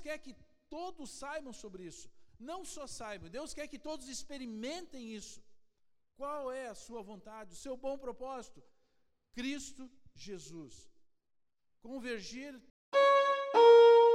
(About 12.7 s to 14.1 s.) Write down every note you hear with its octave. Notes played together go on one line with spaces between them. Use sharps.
C#5
A#4